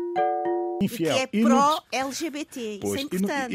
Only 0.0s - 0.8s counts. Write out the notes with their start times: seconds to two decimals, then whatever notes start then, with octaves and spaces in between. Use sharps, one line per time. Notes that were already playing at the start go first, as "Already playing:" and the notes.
Already playing: F4
0.16 A4 D5 F#5
0.45 F4